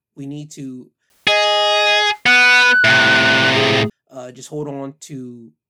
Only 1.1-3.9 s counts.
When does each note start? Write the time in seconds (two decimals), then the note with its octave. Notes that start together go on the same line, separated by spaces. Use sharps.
1.28 G#4 D#5
2.26 B3 F#6
2.84 A2 C3
3.55 G#4